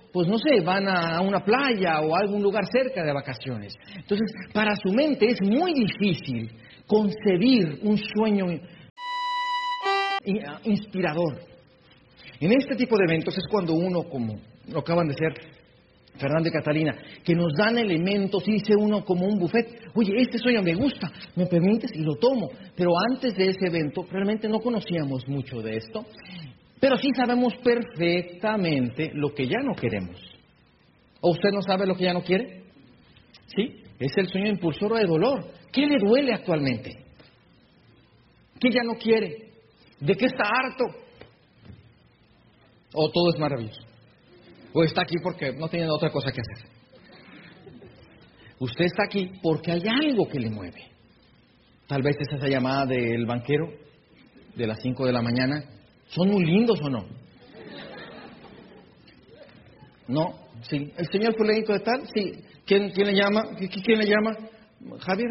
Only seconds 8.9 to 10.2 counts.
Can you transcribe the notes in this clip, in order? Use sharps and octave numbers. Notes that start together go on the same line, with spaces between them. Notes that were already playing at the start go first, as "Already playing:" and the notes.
B5
G4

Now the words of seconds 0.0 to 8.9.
pues no sé, van a una playa o algún lugar cerca de vacaciones. Entonces, para su mente es muy difícil concebir un sueño